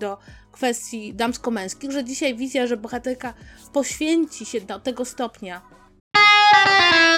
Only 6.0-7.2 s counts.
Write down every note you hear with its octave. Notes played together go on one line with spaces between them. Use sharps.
G#4
G4
G4
F4
E4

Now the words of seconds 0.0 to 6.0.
do kwestii damsko-męskich, że dzisiaj wizja, że bohaterka poświęci się do tego stopnia